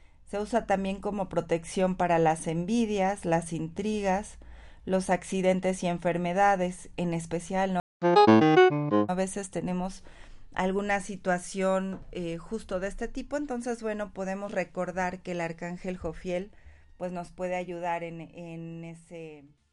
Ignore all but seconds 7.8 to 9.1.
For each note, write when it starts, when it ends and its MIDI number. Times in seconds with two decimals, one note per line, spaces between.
8.03 8.14 53
8.15 8.24 68
8.27 8.40 45
8.41 8.52 51
8.56 8.68 66
8.70 8.89 50
8.91 9.02 44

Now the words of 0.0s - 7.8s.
Se usa también como protección para las envidias, las intrigas, los accidentes y enfermedades en especial, ¿no?